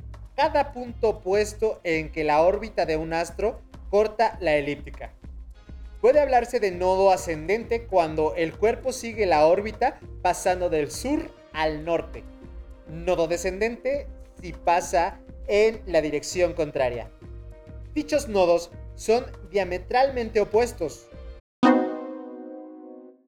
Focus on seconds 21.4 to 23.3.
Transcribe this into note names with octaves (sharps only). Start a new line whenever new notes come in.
B3 C4 D#4 F#4 C5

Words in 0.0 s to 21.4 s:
cada punto opuesto en que la órbita de un astro corta la elíptica. Puede hablarse de nodo ascendente cuando el cuerpo sigue la órbita pasando del sur al norte. Nodo descendente si pasa en la dirección contraria. Dichos nodos son diametralmente opuestos.